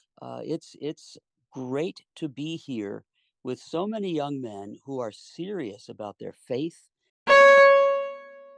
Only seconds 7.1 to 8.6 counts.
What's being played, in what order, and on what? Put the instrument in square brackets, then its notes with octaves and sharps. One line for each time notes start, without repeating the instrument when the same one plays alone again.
[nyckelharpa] C#5